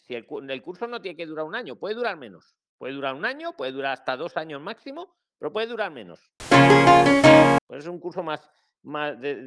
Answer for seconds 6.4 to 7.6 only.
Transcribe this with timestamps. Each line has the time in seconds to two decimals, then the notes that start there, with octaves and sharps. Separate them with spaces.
6.51 C#3 F3 A#3 C#4 F4
6.70 G#4
6.87 F4
7.06 C#4
7.23 C#3 F3 A#3 C#4 D#4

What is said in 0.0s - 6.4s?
Si el, el, curso no tiene que durar un año, puede durar menos. Puede durar un año, puede durar hasta dos años máximo, pero puede durar menos.